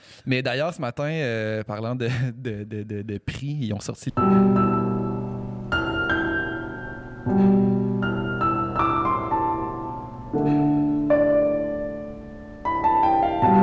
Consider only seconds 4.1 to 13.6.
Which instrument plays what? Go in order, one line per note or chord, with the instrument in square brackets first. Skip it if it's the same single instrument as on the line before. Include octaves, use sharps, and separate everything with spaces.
[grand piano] B2 G3 E6
E6
F6
G6
B2 G3
F6
E6
E6
D6
C6
A5
D3 A3
D5
B5
A5
G5
F5
B2 G3 A5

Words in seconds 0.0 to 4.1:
Mais d'ailleurs, ce matin, euh, parlant de, de, de, de- de prix, ils ont sorti